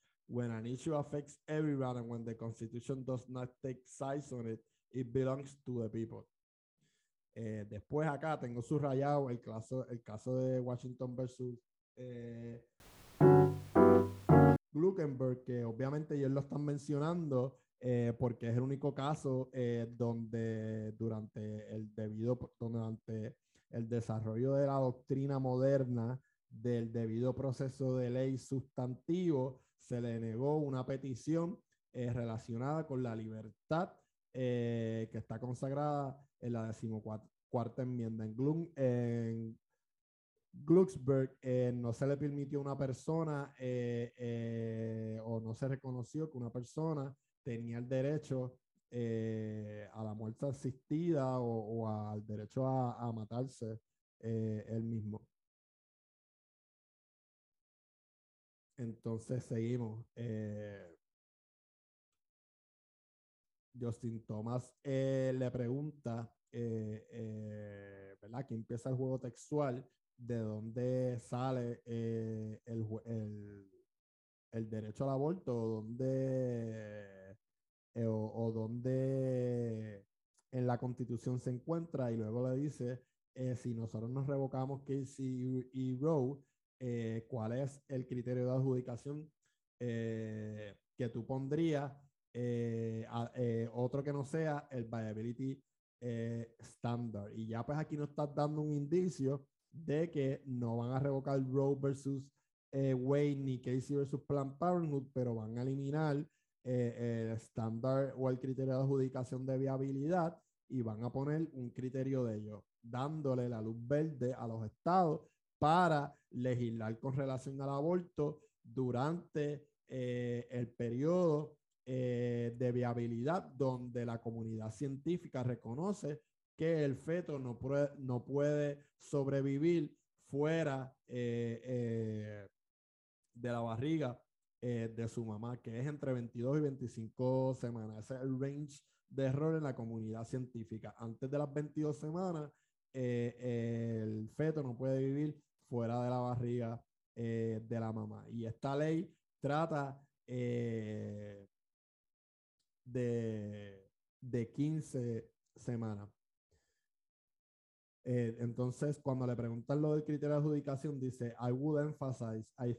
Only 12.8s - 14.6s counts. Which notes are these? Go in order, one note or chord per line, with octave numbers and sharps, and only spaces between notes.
G2 D3 F#3 C#4 F#4
G2 F#3 B3 E4 G4
F#2 D3 F#3 A#3 C#4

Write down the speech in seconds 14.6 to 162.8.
Gluckenberg, que obviamente ellos lo están mencionando eh, porque es el único caso eh, donde durante el debido, durante el desarrollo de la doctrina moderna del debido proceso de ley sustantivo, se le negó una petición eh, relacionada con la libertad que está consagrada en la decimocuarta enmienda. En, Glum, en Glucksberg eh, no se le permitió a una persona eh, eh, o no se reconoció que una persona tenía el derecho a la muerte asistida o, al derecho a matarse él mismo. Entonces seguimos. Justin Thomas le pregunta, ¿verdad? Que empieza el juego textual de dónde sale eh, el, derecho al aborto, o dónde, eh, o, dónde en la constitución se encuentra, y luego le dice, eh, si nosotros nos revocamos Casey y Roe, ¿cuál es el criterio de adjudicación que tú pondrías? otro que no sea el viability standard. Y ya pues aquí nos estás dando un indicio de que no van a revocar Roe versus eh, Wade ni Casey versus Planned Parenthood, pero van a eliminar eh, el estándar o el criterio de adjudicación de viabilidad y van a poner un criterio de ellos, dándole la luz verde a los estados para legislar con relación al aborto durante eh, el periodo de viabilidad donde la comunidad científica reconoce que el feto no puede, sobrevivir fuera eh, eh, de la barriga eh, de su mamá, que es entre 22 y 25 semanas. Ese es el range de error en la comunidad científica. Antes de las 22 semanas, el feto no puede vivir fuera de la barriga de la mamá. Y esta ley trata de, de 15 semanas. Eh, entonces, cuando le preguntan lo del criterio de adjudicación, dice, I would emphasize, I